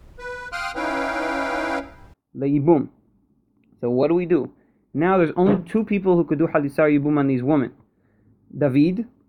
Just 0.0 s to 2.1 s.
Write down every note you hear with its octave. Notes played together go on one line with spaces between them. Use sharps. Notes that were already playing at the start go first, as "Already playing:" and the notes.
B4
F5 G5 C6 D#6 F6 F#6
C#4 D#4 E4 B4 F5 G5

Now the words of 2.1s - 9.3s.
Leibum. So what do we do? Now there's only two people who could do Halisar Yibum on these women David